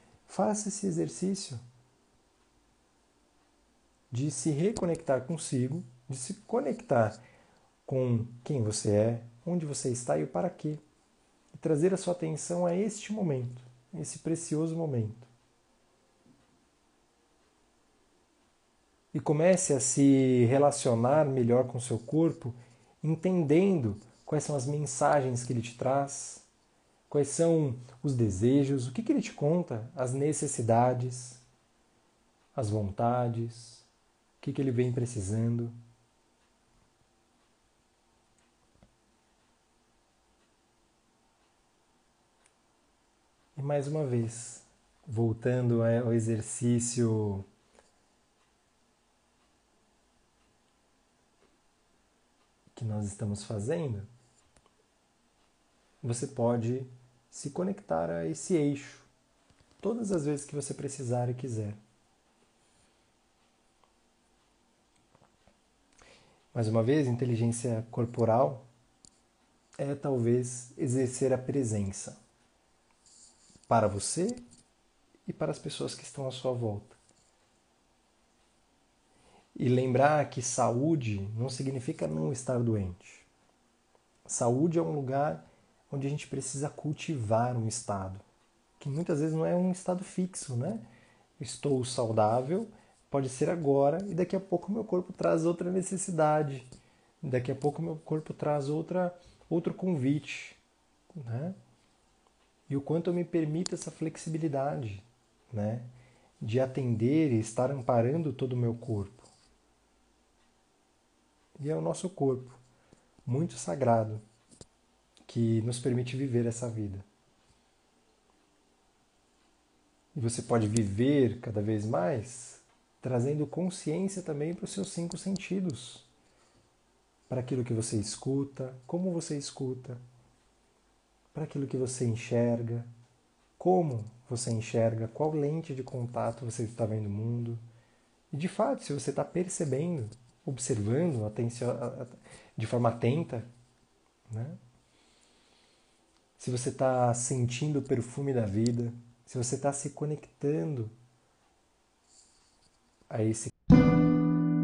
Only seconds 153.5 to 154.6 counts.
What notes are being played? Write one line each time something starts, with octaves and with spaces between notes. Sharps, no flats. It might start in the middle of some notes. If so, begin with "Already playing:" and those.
E3 B3 D4